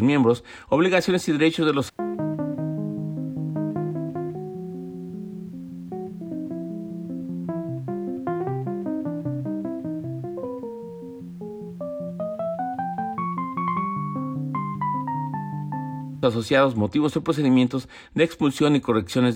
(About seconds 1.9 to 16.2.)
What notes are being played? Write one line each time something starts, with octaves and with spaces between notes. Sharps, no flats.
G#3 F4
D#3 D#4
C4 D4
D#3 D#4
G#3
D#3
C4
D#3
G#3 D#4
D#3 F4
C4 E4
D#3 F4
G#3 F#4
F3
C4
F3
G#3
F3
C4
F3
G#3 F#4
F3
E4
C4 D#4
F3 E4
G#3
F3
C4
F3
E3 E4
C3
G3 F4
C4
E3 F4
F#4
C3 G4
G3 F4
C4 D#4
E3 D4
C3 D4
G3 D#4
C4 E4
E3 D#4
C3 E4
G3 F4
C5
C4 B4
A3 A#4
F3
C4
F3
A3 G#4
F3
C4 D5
F3
A3 D#5
F3 E5
C4 F#5
F3 G5
A3 G5
F3 C#6
C4 C6
F3 C#6
C6
G3 C#6
D3
C4
D3
G3 C6
D3
B5
C4
A#5
D3
G3 A5
D3
C4 A5
D3